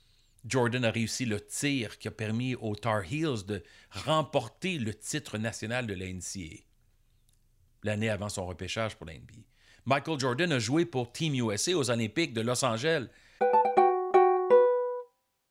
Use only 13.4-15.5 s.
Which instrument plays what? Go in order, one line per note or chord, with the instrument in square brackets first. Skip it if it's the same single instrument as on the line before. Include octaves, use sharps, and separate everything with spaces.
[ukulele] B4 G5
A5
G5
F#4 G5
F#4 G5
B4